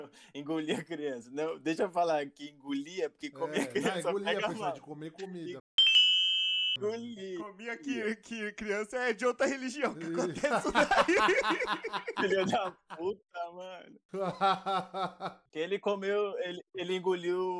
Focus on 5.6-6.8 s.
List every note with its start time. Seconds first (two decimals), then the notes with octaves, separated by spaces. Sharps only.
5.78 G7
5.87 E7
5.95 F#7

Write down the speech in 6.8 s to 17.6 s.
mano. Engolir. Comia que, que criança é de outra religião. Que acontece daí. Filho da puta, mano. Que ele comeu, ele, ele engoliu